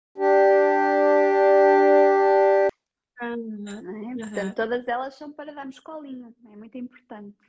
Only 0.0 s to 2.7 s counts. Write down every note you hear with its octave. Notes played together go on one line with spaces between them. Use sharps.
D4 G4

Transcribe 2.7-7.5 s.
Uhum. É? Portanto, uhum. todas elas são para darmos colinho. É muito importante.